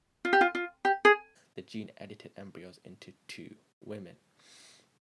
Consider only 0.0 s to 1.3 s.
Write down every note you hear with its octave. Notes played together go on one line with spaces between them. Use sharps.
F4
G4
F4
F4
G4
G#4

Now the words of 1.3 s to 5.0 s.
the gene edited embryos into two women.